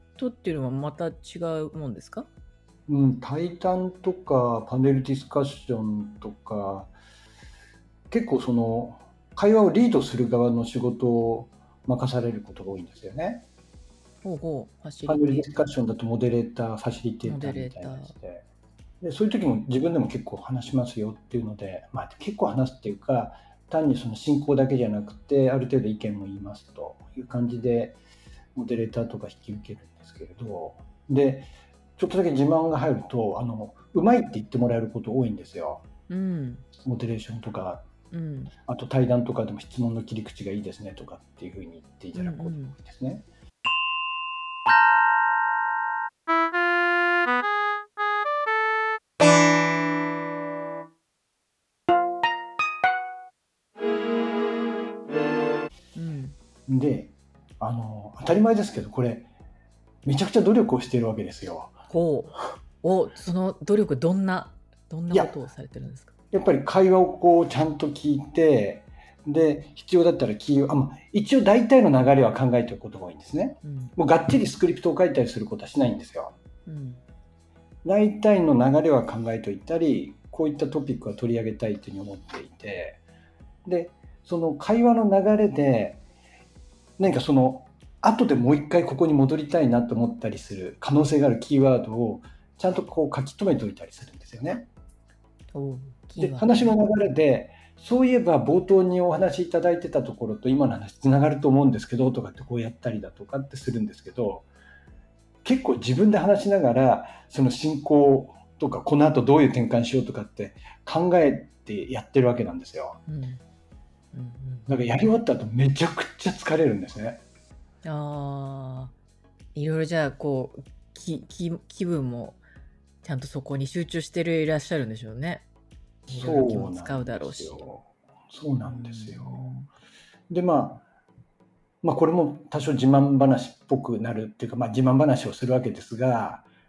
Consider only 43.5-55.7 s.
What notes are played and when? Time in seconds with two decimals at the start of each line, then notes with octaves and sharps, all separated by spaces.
43.65 C6 E7 F7
44.66 A5 A#5 C6 F6 G6 A#6
46.28 E4
46.54 F4
47.27 B3
47.42 G#4
47.98 G#4
48.25 D5
48.47 A4
49.20 E3 D4
51.89 F4
52.23 A#5
52.59 D#6
52.84 F#5
53.77 G#3 A#3 E4 G#4
55.09 D3 D#3 B3 F4 A5